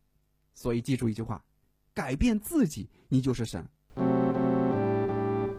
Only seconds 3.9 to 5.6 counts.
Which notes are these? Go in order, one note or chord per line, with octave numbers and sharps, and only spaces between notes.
C3 F#3 A3 C4
C3 F#3 A3 C4
A2 G3 D4 G4
A2 G3 D4 G4